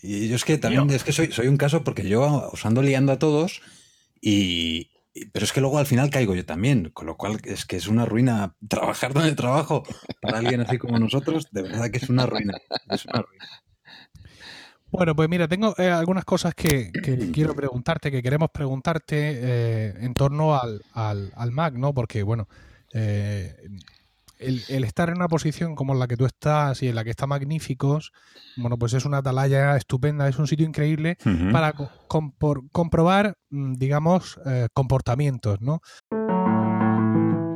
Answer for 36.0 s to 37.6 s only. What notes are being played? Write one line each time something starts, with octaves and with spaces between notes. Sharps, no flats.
A3
F#3
A2
F#3
A2
A2
E3
E3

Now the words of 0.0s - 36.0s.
Y yo es que también, Tío. es que soy soy un caso porque yo os ando liando a todos y, pero es que luego al final caigo yo también, con lo cual es que es una ruina trabajar donde trabajo para alguien así como nosotros, de verdad que es una ruina, es una ruina. Bueno, pues mira, tengo eh, algunas cosas que, que, quiero preguntarte, que queremos preguntarte eh, en torno al, al, al, Mac, ¿no? Porque, bueno, eh, el, estar en una posición como la que tú estás y en la que está Magníficos, bueno, pues es una atalaya estupenda, es un sitio increíble para comprobar, mm, digamos, eh, comportamientos, ¿no?